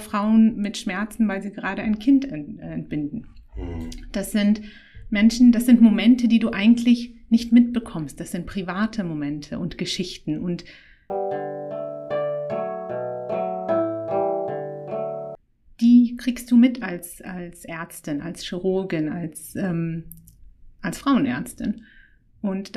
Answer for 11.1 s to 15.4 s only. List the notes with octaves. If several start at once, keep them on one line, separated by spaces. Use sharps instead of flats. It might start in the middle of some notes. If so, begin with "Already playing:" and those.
Already playing: G3 B3
D3
A3
D3 D5
F#3 A3 C#5
B2
F#3 A3
A2 E4
E3 G3
D3
F#3 A3